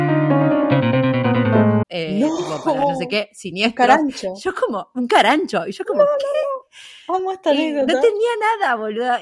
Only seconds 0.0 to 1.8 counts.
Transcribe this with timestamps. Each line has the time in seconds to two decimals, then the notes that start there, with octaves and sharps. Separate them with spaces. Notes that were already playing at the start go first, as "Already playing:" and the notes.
Already playing: D3 F4
0.08 D#4
0.30 C#4
0.41 D#4
0.51 D4
0.62 C#4
0.71 C#3 C4
0.82 A#2
0.93 C3 C4
1.03 C3
1.14 B2
1.24 A#2 B3
1.35 A#2 B3
1.45 A2
1.52 A3
1.55 G#3